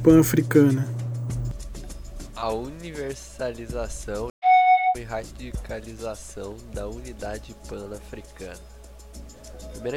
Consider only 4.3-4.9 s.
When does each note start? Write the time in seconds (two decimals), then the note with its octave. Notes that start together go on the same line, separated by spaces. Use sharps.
4.43 F#5